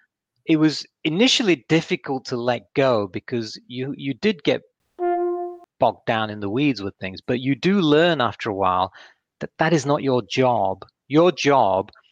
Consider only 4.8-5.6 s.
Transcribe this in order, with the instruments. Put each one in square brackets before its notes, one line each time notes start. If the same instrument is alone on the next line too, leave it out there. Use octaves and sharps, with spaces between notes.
[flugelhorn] F4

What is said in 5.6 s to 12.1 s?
bogged down in the weeds with things. But you do learn after a while that that is not your job Your job